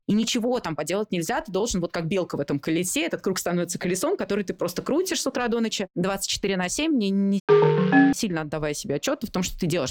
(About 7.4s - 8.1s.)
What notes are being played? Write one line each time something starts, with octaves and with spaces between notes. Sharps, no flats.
D#3 G#4
D#3
F#3
C#4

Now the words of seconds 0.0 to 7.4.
И ничего там поделать нельзя, ты должен вот как белка в этом колесе этот круг становится колесом, который ты просто крутишь с утра до ночи 24 на 7, не, не